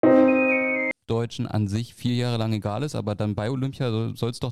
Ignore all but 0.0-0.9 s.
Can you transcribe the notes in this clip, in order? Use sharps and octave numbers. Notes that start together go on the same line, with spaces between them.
C4 D#4
D#7
D#7
C#7
C7